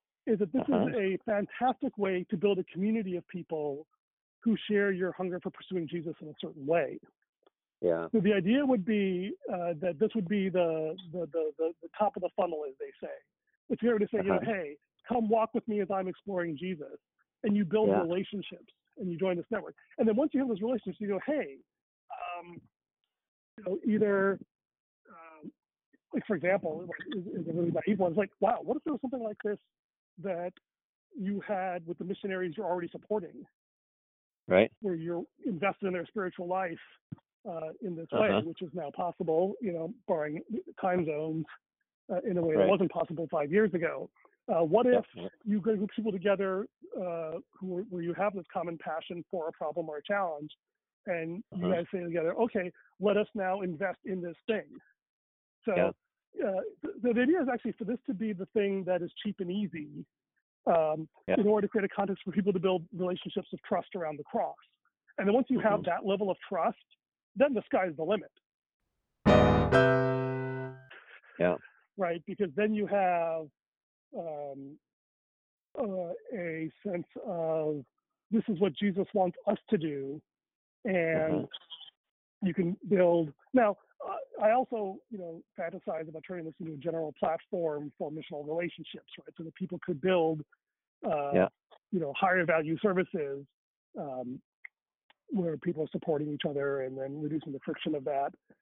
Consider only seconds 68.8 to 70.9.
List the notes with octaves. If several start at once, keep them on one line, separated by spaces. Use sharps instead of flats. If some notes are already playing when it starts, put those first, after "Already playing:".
D#1 G#2 B3 D5 D#5
C3 B4 E5 G6